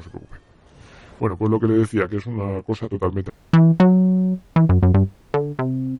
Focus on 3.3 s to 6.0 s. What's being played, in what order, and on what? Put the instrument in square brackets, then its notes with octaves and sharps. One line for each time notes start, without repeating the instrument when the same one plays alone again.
[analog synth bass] E3
F#3
E3
F#2
F#2
G2
D3
C3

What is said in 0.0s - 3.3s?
se preocupe. Bueno, pues lo que le decía, que es una cosa totalmente